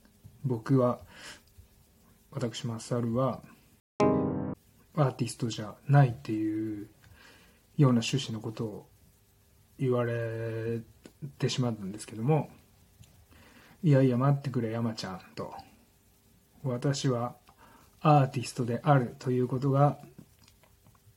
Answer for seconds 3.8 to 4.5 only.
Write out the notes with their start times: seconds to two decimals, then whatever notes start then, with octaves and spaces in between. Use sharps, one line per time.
4.00 G1 F2 C3 D#3 G3 G#3